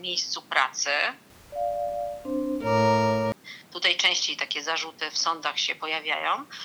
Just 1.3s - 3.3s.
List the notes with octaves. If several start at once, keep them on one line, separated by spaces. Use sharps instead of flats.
D5 F5
C4 D4 C5
A2 A#4 C#5 A#5 D6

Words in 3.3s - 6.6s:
tutaj częściej takie zarzuty w sądach się pojawiają,